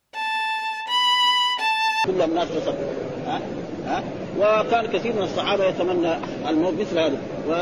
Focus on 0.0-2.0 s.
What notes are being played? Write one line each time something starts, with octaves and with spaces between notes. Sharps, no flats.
A5
B5
A5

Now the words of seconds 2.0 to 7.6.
كلهم ناس فسق ها؟ وكان كثير من الصحابة يتمنى الموت مثل هذا.